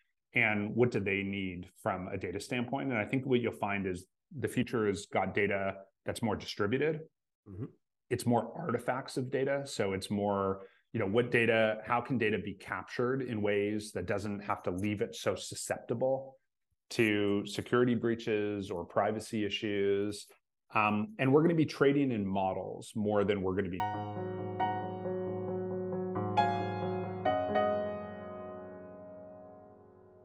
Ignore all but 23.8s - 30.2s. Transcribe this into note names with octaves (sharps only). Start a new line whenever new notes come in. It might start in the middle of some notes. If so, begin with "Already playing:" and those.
Already playing: G#2 F#5 A#5
G#2
F#3
G#2
G#2 F#5 A#5
F#3
F#3
G#2
F#3
F#3
F#3
G#2
F#3 F5 G#5
G#2
F#3
F#3
F#2 D#5 F#5
G#3
D#5 F#5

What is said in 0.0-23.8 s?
and what do they need from a data standpoint. And I think what you'll find is the future has got data that's more distributed. Mm-hmm. It's more artifacts of data. So it's more, you know, what data, how can data be captured in ways that doesn't have to leave it so susceptible to security breaches or privacy issues. Um, and we're going to be trading in models more than we're going to be